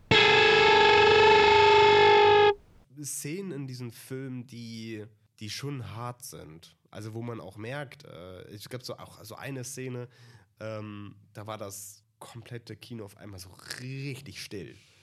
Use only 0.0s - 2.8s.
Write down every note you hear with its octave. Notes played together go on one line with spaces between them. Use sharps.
G#4 A4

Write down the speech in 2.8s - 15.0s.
Szenen in diesem Film, die, die schon hart sind. Also wo man auch merkt, äh, es gab so auch so eine Szene, ähm, da war das komplette Kino auf einmal so richtig still.